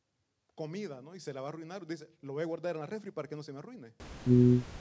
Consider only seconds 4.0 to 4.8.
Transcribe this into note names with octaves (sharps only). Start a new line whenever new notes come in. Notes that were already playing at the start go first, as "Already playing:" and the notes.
B2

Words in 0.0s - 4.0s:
comida, ¿no? Y se la va a arruinar, dice, lo voy a guardar en la refri para que no se me arruine.